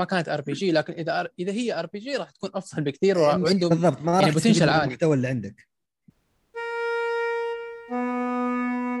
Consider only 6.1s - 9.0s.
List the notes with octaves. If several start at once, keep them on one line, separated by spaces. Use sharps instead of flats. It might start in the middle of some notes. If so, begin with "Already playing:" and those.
A#4
B3